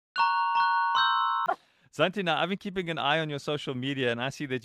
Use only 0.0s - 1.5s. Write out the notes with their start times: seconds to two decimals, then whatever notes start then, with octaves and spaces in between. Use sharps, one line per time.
0.16 A#5 C#6 F#6 F7
0.55 A#5 C#6 F#6
0.95 C6 E6 G6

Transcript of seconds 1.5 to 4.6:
Zanti, now I've been keeping an eye on your social media and I see that